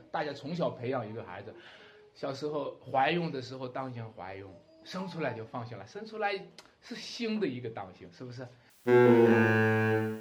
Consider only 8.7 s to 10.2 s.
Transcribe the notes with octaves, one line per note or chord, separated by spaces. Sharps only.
B2
A#2
A2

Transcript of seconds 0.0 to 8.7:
大家从小培养一个孩子，小时候怀孕的时候当心怀孕，生出来就放心了，生出来是新的一个当心，是不是？